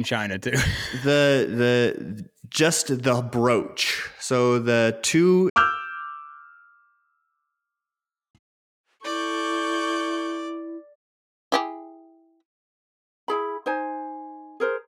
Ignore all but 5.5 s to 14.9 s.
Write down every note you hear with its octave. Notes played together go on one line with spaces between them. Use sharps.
D6 E6 F6 G6
E4 A4 D5 C#6 G6
E4 G4 G#4
E4 G#4 B5
D#4 C5 G#5
G#4 A#4 C5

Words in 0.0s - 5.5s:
China too. the the just the broach. So the two,